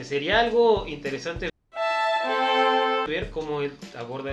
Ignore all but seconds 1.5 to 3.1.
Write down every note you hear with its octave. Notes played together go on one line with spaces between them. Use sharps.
E5 A5
C4 A4